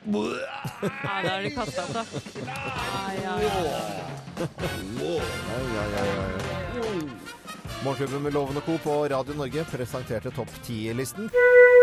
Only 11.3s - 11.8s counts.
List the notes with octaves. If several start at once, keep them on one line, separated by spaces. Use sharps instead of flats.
B4